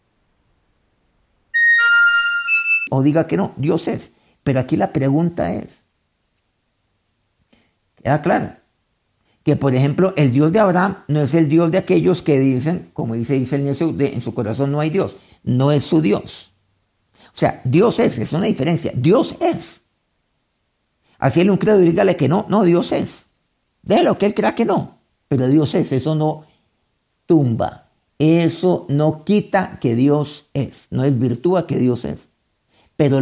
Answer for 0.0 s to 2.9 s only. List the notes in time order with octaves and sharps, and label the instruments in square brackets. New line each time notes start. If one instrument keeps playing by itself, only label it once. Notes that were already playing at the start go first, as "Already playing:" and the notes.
[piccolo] A#6
F6
F6
E7